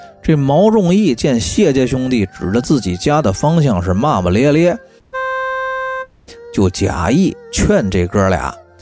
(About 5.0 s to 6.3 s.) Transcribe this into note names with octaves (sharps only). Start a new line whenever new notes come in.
C5